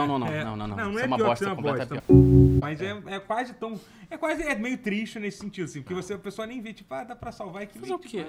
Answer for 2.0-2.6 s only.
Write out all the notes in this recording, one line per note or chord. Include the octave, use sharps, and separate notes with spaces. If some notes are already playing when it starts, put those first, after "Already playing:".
C#2 C3 F#3 C#4 F#4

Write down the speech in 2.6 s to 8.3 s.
mas é, é quase tão. É quase é meio triste nesse sentido, assim, porque você, a pessoa nem vê, tipo, ah, dá pra salvar aqui. Fazer o quê?